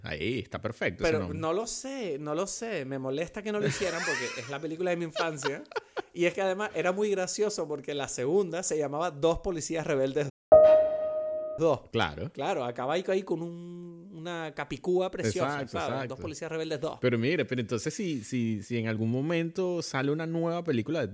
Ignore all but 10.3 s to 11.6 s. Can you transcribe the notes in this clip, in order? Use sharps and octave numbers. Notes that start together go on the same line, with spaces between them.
D#5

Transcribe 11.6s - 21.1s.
2. Claro. Claro, acaba ahí, con un- una capicúa preciosa, Exacto, ¿sabes? exacto. Dos Policías Rebeldes 2. Pero mire, pero entonces si, si, si en algún momento sale una nueva película de